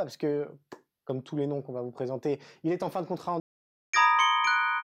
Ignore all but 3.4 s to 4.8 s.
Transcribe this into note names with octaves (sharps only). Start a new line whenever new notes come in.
A#5 B5 D#6 G#6 A#6 D7
C6 C#7 G7
F#6 D7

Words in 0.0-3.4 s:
Bah, Parce que, comme tous les noms qu'on va vous présenter, il est en fin de contrat en